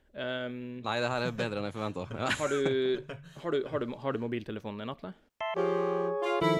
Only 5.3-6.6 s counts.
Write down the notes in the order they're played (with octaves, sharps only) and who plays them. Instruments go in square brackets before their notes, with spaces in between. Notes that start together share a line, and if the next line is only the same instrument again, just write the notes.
[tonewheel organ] E5 A5 C6
[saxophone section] F3 G4 [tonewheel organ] G#4 C#5
[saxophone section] F4
[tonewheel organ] D#3 F3 [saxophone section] E4 A4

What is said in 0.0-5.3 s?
Um, Nei, det her er bedre enn jeg forventa. Ja. har, du, har, har, har du mobiltelefonen din, Atle?